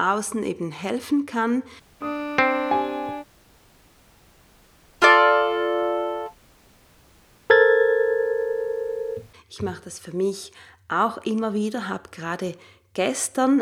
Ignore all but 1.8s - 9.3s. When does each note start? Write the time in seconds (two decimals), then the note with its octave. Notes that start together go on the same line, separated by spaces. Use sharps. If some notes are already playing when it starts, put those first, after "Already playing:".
2.02 D4 D#6
2.38 C4
2.71 G4 G#5
5.02 F4 A4 D5
7.50 A4 A#4 C5 G#6 A6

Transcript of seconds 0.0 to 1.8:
außen eben helfen kann.